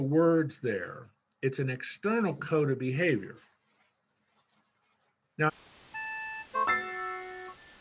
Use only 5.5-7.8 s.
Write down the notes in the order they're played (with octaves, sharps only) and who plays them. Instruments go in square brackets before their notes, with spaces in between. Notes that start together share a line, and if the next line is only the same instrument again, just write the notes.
[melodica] A5
A3 C5
[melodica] F#4 [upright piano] E6 A6 C7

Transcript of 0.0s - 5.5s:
words there. It's an external code of behavior. Now,